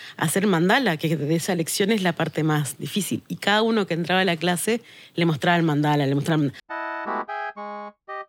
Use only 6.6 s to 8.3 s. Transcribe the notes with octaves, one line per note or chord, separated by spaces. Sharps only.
E4 D#5 F#5 A5
G#3 A3 B3 E4 F#4 G4
G#4 E5 G5 G#5
G#3 C#6
G4 D#5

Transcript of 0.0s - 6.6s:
a hacer mandala, que de esa lección es la parte más difícil. Y cada uno que entraba a la clase le mostraba el mandala, le mostraba.